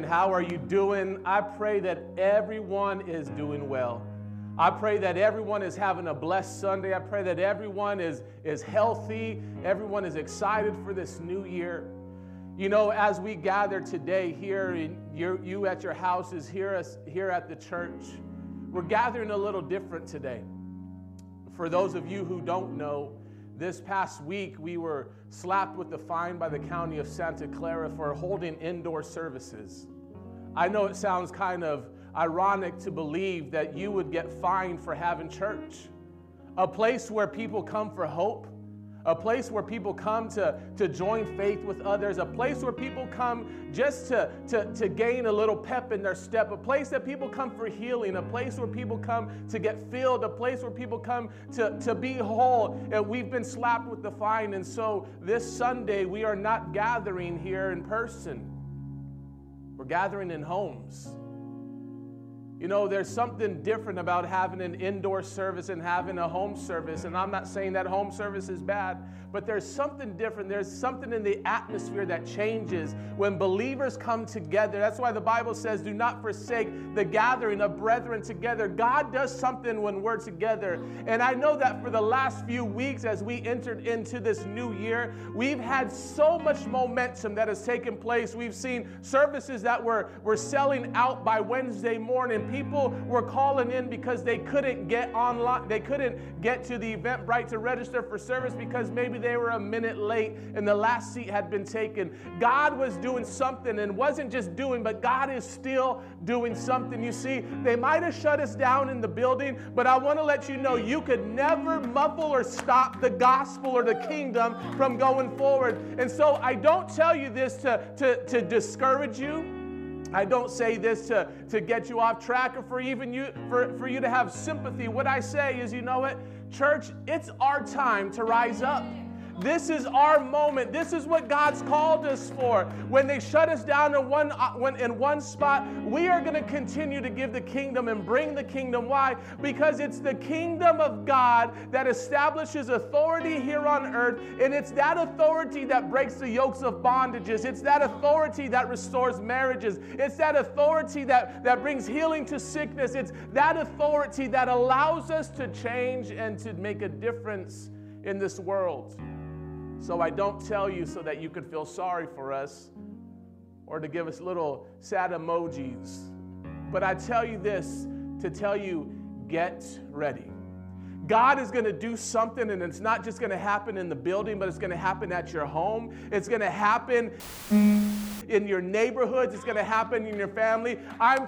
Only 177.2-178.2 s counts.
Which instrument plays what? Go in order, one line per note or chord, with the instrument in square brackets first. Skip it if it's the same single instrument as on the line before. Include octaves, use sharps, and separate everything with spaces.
[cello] G#3